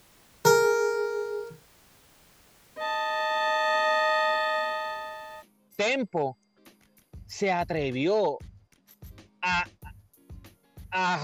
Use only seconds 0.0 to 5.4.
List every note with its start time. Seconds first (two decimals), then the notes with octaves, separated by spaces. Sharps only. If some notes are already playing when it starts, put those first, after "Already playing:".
0.45 G#4 A#4
2.78 D#5 A5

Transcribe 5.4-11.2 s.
Tempo se atrevió a, a